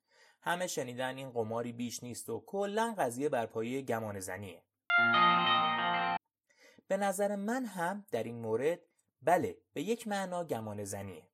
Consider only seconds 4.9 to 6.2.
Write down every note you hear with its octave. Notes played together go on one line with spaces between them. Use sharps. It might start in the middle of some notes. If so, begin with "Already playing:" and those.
Already playing: F5
A#2
F3 D#5
C4
A#2 D#5
A#2
F3
C4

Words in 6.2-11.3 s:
به نظر من هم در این مورد بله به یک معنا گمان